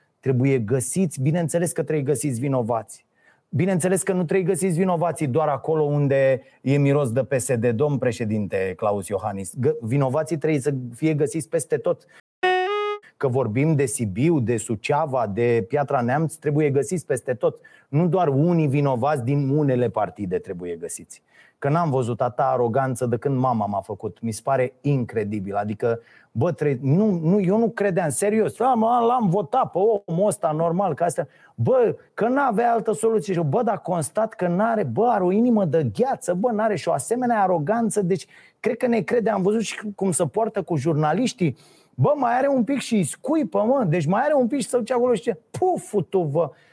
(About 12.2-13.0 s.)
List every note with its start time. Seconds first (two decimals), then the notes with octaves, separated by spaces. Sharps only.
12.43 F#4
12.67 G#4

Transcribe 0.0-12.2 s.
trebuie găsiți, bineînțeles că trebuie găsiți vinovați. Bineînțeles că nu trebuie găsiți vinovații doar acolo unde e miros de PSD, domn președinte Claus Iohannis. Vinovații trebuie să fie găsiți peste tot.